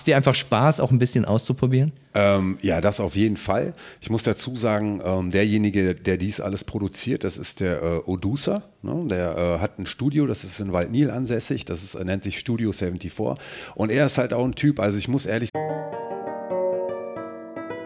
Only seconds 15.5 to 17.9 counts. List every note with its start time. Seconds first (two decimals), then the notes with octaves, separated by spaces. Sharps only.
15.55 D#3
15.69 D4
15.92 A#3
16.10 G3
16.27 D#4
16.50 F#3
16.72 A#3
16.89 D5
17.16 E4
17.56 E4
17.70 B4